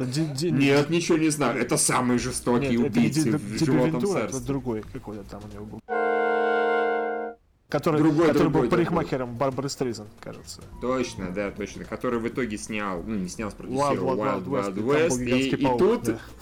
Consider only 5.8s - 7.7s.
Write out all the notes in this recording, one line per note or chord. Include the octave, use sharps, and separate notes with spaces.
A3 D#4 A#4 C5 F5 F#5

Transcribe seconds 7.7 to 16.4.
Который, другой, который был парикмахером Барбары Стрейзен, кажется. Точно, да, точно. Который в итоге снял, ну не снял, спродюсировал Wild Wild West. И тут,